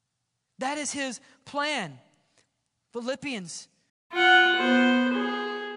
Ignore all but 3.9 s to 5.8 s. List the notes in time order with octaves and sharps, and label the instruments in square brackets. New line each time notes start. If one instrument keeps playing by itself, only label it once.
[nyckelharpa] F4 F#5
B3 C5
G#4